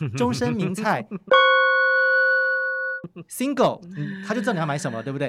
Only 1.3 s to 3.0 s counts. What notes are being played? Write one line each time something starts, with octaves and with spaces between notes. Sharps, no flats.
C5 C#6 F#6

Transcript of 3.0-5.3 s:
single，、嗯、他就知道你要买什么，对不对？